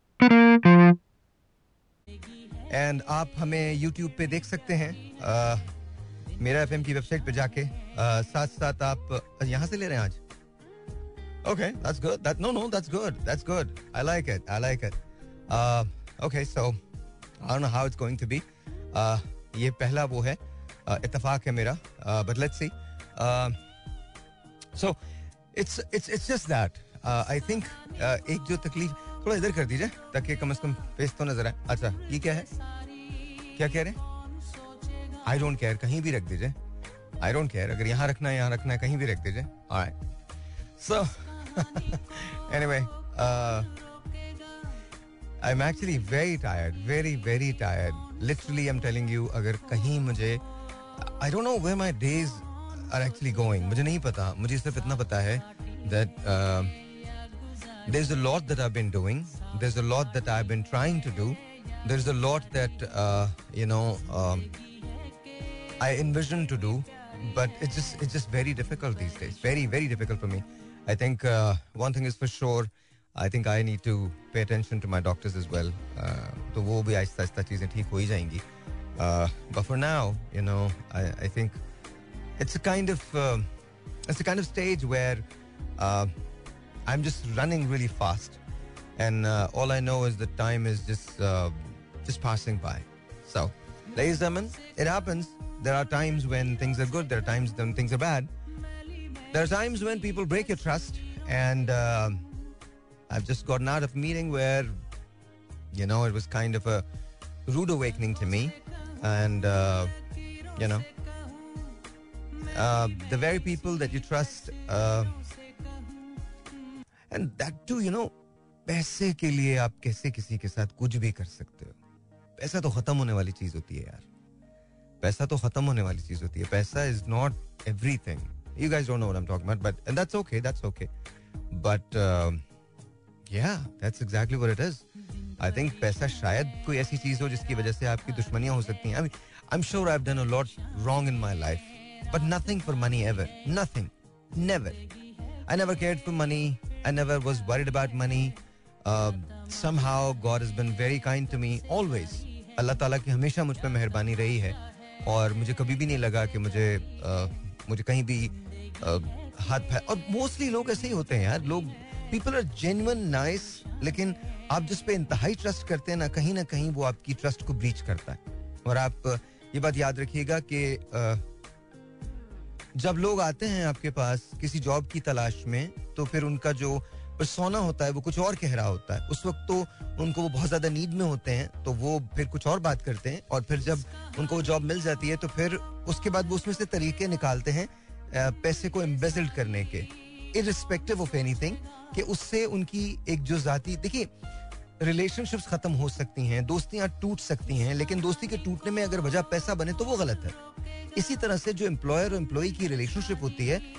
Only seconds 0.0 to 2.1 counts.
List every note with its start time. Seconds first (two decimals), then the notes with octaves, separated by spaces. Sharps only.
0.22 B3
0.31 A#3
0.65 F3